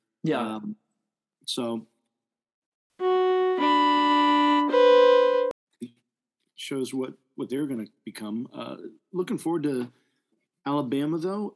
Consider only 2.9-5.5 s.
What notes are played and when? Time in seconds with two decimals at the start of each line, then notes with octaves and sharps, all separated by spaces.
3.01 F#4
3.60 D4 B5
4.70 B4 C5